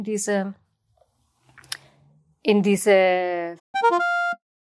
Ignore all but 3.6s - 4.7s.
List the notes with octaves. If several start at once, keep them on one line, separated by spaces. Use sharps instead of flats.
G5
A#4
F4
F5